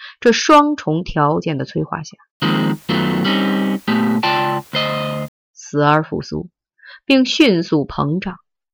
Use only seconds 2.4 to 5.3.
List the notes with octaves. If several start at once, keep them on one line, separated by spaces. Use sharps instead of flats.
D#3 F3 G#3 A#3 C4
F#2 D#3 F#3 A3 B3 F4
G3 C4 C#4 D#4
A#2 A3 B3 G4
C#2 F4 D5 G5 A5
D2 C5 D#5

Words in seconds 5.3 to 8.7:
死而复苏，并迅速膨胀，